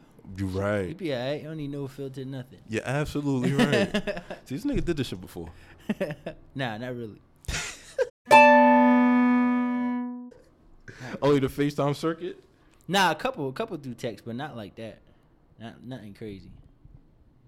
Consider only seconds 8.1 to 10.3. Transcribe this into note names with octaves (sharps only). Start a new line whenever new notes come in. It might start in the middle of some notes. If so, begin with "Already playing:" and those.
B3 D5 A5